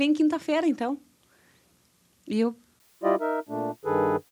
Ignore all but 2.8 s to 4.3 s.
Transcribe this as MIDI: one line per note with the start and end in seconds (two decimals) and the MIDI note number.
3.04 3.16 55
3.04 3.16 64
3.04 3.16 65
3.04 3.16 67
3.04 3.16 74
3.04 3.16 75
3.21 3.40 63
3.21 3.40 70
3.21 3.40 76
3.49 3.71 46
3.49 3.71 57
3.49 3.71 62
3.85 4.16 43
3.85 4.16 51
3.85 4.16 68
3.85 4.16 69
3.85 4.16 71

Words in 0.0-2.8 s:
vem, quinta-feira, então. E eu,